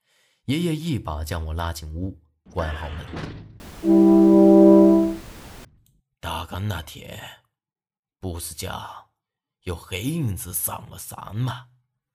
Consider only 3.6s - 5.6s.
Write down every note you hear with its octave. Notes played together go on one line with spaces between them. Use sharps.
G3 E4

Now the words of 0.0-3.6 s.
爷爷一把将我拉进屋，关好门。